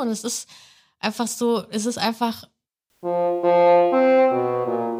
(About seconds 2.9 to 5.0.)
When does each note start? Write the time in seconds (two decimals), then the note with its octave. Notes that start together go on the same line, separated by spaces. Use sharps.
3.04 F3
3.43 F3
3.93 C4
4.31 B2
4.67 A#2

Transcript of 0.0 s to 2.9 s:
Und es ist einfach so, es ist einfach